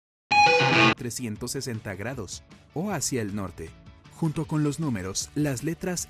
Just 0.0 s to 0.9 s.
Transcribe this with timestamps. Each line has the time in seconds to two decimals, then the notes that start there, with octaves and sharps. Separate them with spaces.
0.32 G#5
0.47 B4
0.60 C3
0.71 A2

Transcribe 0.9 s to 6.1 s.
360 grados, o hacia el norte. Junto con los números, las letras